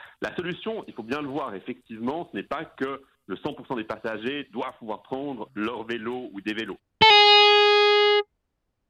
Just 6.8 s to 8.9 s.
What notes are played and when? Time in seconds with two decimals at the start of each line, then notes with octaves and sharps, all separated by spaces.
7.02 A4
7.10 G#4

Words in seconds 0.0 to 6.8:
La solution, il faut bien le voir, effectivement, ce n'est pas que le 100% des passagers doivent pouvoir prendre leur vélo ou des vélos.